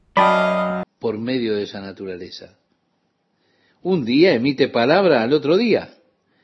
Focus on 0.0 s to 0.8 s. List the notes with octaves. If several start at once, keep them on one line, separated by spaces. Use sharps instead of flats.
F#2 D5 D#5 F5 G5 A5 B5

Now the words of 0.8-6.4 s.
por medio de esa naturaleza. Un día emite palabra al otro día.